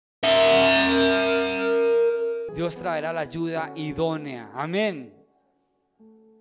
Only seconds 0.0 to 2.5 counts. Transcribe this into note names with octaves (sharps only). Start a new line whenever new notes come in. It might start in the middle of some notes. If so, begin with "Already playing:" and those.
A#4 E5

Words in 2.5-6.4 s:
Dios traerá la ayuda idónea. Amén.